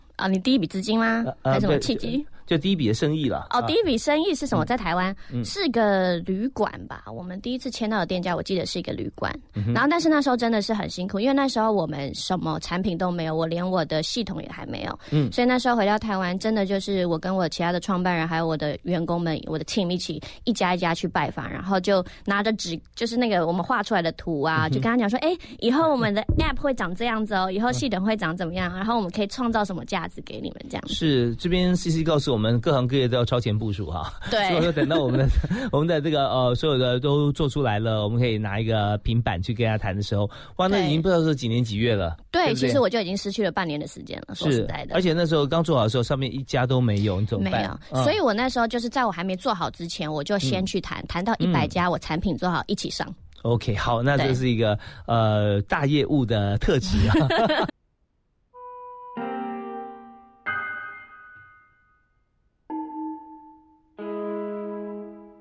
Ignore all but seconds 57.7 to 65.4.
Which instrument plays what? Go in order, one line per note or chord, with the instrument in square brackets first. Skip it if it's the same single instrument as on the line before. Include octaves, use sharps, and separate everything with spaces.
[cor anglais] B4
[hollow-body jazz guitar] A#3 C4 [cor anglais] G4
[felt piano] D#6 F#6 G6 C7
[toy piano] D#4
[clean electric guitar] G#3 [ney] E4